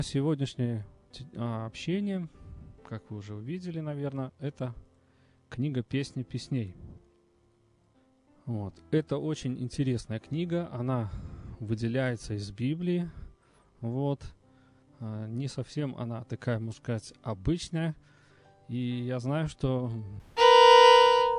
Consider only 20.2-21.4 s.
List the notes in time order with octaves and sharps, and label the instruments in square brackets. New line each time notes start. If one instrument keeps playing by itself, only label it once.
[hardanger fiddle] A#4 B4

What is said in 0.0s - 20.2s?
сегодняшнего а, общения, как вы уже увидели, наверное, это книга «Песни песней». Вот. Это очень интересная книга, она выделяется из Библии. Вот. А, не совсем она такая, можно сказать, обычная. И я знаю, что